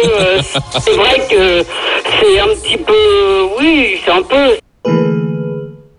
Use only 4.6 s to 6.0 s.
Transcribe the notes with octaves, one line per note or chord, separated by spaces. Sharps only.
D3 E3 A3 A#3 G#4 B4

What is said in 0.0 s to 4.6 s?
euh, c'est vrai que c'est un petit peu. Oui, c'est un peu.